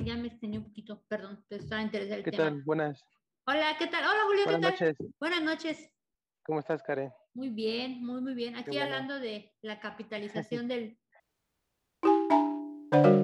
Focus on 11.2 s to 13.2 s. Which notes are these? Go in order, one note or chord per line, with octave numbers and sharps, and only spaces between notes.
E4 G4 G#5
D4 E5 G#5 A#5
D3 D4 C5 D5 F#5
G3 F#4 A#4 C#5 F5